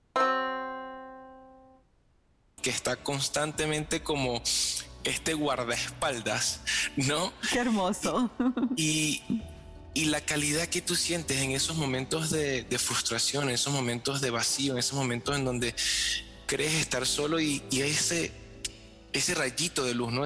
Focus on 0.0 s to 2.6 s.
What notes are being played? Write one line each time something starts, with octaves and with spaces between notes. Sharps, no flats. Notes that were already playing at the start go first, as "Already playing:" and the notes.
F#3 C4